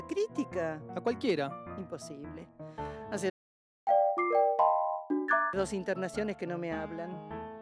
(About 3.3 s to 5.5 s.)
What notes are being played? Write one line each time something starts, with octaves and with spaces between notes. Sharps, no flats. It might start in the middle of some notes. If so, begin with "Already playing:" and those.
D5 F5 G5
F4 D6 C7
A#4 D5 G5
D#5 F5 G5 A5 B5 C6
D4 F#4
E5 A#5 D6 F#6 G#6 A6